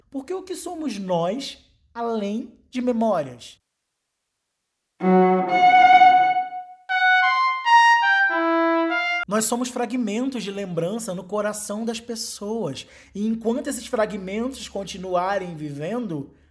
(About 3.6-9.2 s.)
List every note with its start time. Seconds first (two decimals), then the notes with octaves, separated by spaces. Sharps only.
5.02 F#3
5.51 F#5
6.90 F#5
7.23 C6
7.66 A#5
8.02 G5
8.31 E4
8.90 F5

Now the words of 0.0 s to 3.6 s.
Porque o que somos nós, além de memórias?